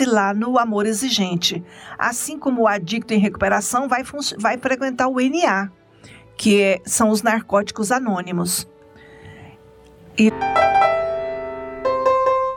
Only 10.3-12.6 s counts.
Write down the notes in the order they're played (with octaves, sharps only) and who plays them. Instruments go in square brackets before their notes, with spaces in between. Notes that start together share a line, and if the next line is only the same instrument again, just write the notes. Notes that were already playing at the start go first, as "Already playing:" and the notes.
Already playing: [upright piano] E2 C3 A3
G5
E5
G5
G5
E5
C5
C5
C5